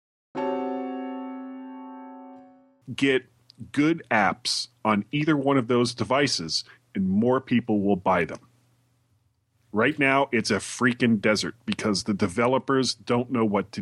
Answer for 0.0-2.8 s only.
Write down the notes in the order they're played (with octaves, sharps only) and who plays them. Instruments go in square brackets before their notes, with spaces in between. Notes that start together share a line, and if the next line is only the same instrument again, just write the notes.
[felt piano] C4 F#4 G4 C#5 A5